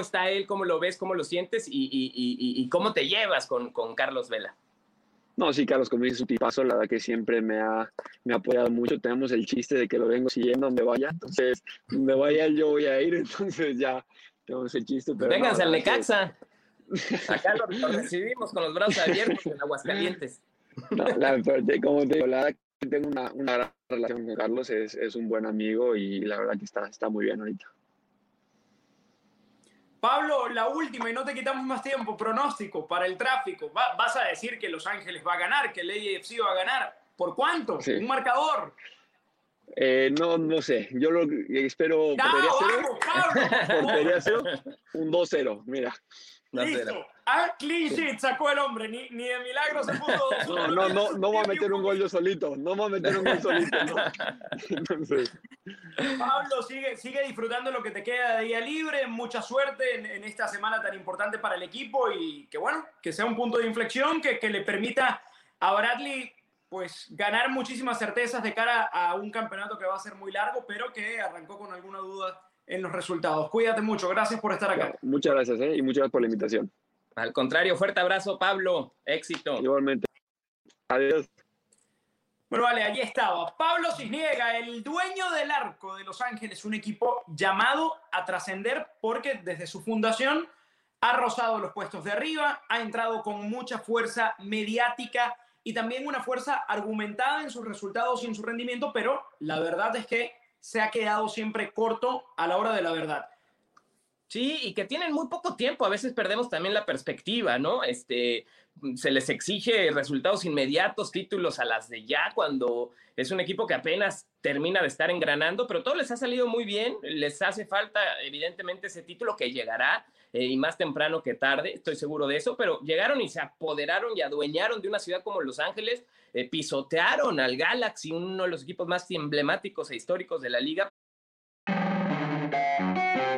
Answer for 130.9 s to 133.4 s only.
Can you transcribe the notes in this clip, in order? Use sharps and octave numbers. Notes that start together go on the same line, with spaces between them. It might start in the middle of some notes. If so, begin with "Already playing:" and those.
F3 G3
D3 D#3
C#5 F5
F#2
F#4
C4 G4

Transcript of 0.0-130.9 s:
está él? ¿Cómo lo ves? ¿Cómo lo sientes? ¿Y, y, y, y cómo te llevas con, con, Carlos Vela? No, sí, Carlos, como dices, un tipazo, la verdad que siempre me ha, me ha apoyado mucho. Tenemos el chiste de que lo vengo siguiendo donde vaya, entonces, donde vaya yo voy a ir, entonces ya tenemos el chiste. Pero Vénganse no, al Necaxa. Que... Acá lo, lo, recibimos con los brazos abiertos en Aguascalientes. La, la, como te digo, la verdad que tengo una, una gran relación con Carlos, es, es, un buen amigo y la verdad que está, está muy bien ahorita. Pablo, la última y no te quitamos más tiempo, pronóstico para el tráfico. Va, vas a decir que Los Ángeles va a ganar, que el AFC va a ganar. ¿Por cuánto? Sí. ¿Un marcador? Eh, no, no sé. Yo lo espero. No, vamos, Pablo, podría ser un 2-0, mira. Listo. Ah, clean sheet sacó el hombre. Ni, ni de milagro se puso. No, no, no, no va a meter un gol yo solito. No va a meter un gol solito. No. Entonces. Pablo, sigue, sigue disfrutando lo que te queda de día libre. Mucha suerte en, en, esta semana tan importante para el equipo y que, bueno, que sea un punto de inflexión que, que le permita a Bradley pues ganar muchísimas certezas de cara a un campeonato que va a ser muy largo, pero que arrancó con alguna duda en los resultados. Cuídate mucho, gracias por estar acá. Muchas gracias ¿eh? y muchas gracias por la invitación. Al contrario, fuerte abrazo, Pablo. Éxito. Igualmente. Adiós. Bueno, vale, allí estaba. Pablo Cisniega, el dueño del arco de Los Ángeles, un equipo llamado a trascender porque desde su fundación ha rozado los puestos de arriba, ha entrado con mucha fuerza mediática y también una fuerza argumentada en sus resultados y en su rendimiento, pero la verdad es que se ha quedado siempre corto a la hora de la verdad. Sí, y que tienen muy poco tiempo, a veces perdemos también la perspectiva, ¿no? Este, se les exige resultados inmediatos, títulos a las de ya, cuando es un equipo que apenas termina de estar engranando, pero todo les ha salido muy bien, les hace falta evidentemente ese título que llegará, eh, y más temprano que tarde, estoy seguro de eso, pero llegaron y se apoderaron y adueñaron de una ciudad como Los Ángeles, eh, pisotearon al Galaxy, uno de los equipos más emblemáticos e históricos de la liga,